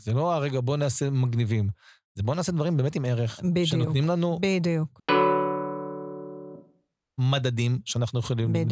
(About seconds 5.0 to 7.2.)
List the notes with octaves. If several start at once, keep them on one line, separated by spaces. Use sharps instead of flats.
D3 F#3 B4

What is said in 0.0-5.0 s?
זה לא הרגע, בוא נעשה מגניבים. זה בוא נעשה דברים באמת עם ערך. בדיוק. שנותנים לנו בדיוק.